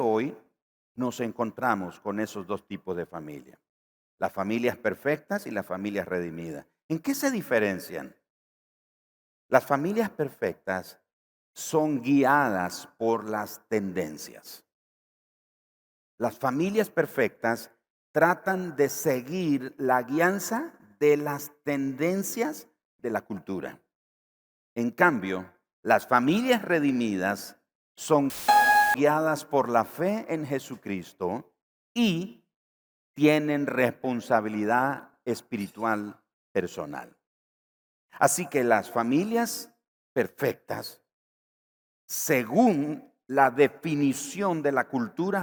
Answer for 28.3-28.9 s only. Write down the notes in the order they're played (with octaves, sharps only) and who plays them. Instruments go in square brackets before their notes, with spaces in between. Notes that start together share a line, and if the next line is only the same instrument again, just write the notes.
[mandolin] G#5